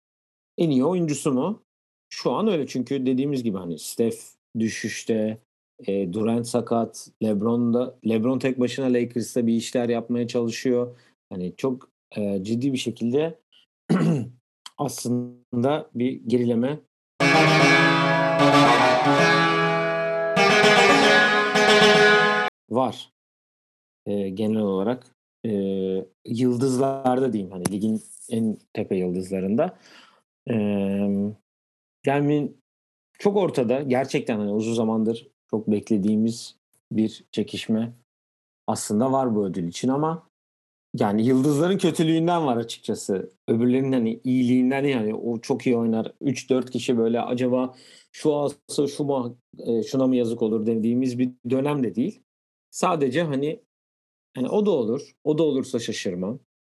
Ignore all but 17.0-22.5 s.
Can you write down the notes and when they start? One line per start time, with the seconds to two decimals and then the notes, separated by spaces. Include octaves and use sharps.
17.20 C#3 E3
17.34 D#3 G3
17.47 D#3 G3
17.60 C#3 E3
18.39 C#3
18.52 C#3
18.65 A#2
18.78 B2
19.05 C#3
19.18 E3 G#3
20.36 G3 A#3
20.49 G#3 B3
20.63 G#3 B3
20.76 G3 A#3
20.89 A#3 C#4
21.02 G#3 B3
21.55 G#3 B3
21.68 G#3 B3
21.81 G#3 B3
21.94 G#3 B3